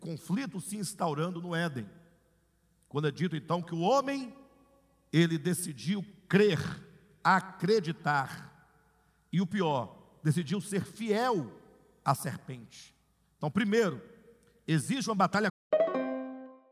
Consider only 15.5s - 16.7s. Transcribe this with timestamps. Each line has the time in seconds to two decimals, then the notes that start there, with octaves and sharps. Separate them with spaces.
15.73 D#5
15.80 E5
15.87 F#4
15.94 C4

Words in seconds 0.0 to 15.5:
conflito se instaurando no Éden. Quando é dito então que o homem ele decidiu crer, acreditar, e o pior, decidiu ser fiel à serpente. Então, primeiro, existe uma batalha